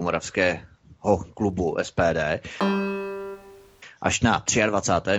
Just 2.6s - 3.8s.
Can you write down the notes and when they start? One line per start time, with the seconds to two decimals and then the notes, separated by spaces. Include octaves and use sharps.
2.61 G3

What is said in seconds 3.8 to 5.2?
až na 23.